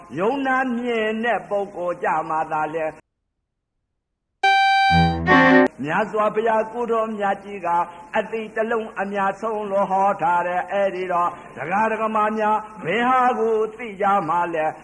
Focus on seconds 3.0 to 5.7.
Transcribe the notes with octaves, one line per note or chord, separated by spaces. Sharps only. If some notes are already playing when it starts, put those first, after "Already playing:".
G5
E2
C4 D4 F#4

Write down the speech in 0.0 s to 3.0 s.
ယုံနာမြင်တဲ့ပုဂ္ဂိုလ်ကြမှာသာလေ